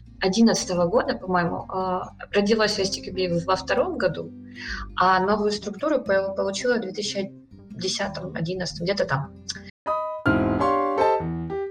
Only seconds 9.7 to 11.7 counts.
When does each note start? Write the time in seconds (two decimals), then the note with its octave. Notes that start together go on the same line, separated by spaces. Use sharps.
9.86 D#5 B5 D#6
10.26 E1 G#2 C4 E4 F6
10.58 D4 G4 C#5 F5 C6 C#6
10.97 G4 A4 C5 D#5 A5
11.20 E2
11.50 G4